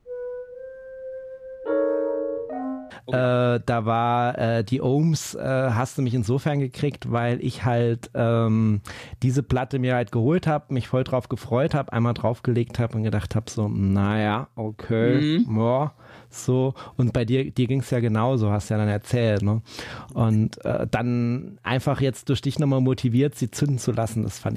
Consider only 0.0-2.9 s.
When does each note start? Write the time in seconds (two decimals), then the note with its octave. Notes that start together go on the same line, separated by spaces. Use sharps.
0.06 B4
0.52 C5
1.66 D#4 A4 A#4 C#5
2.50 C4 D#5 F#5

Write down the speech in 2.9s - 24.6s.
Okay. Äh, da war äh, die Ohms, äh, hast du mich insofern gekriegt, weil ich halt ähm, diese Platte mir halt geholt habe, mich voll drauf gefreut habe, einmal draufgelegt habe und gedacht habe so, naja, okay, mhm. ja, so. Und bei dir, dir ging es ja genauso, hast ja dann erzählt, ne? Und äh, dann einfach jetzt durch dich nochmal motiviert, sie zünden zu lassen, das fand